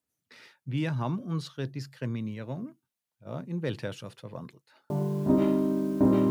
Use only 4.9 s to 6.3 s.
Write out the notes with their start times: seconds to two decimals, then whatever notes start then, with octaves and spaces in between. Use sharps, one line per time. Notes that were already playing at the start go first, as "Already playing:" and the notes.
Already playing: D3 G3 D4 F4
5.26 G3 C4 D#4
6.00 A#2 G3 C4 D#4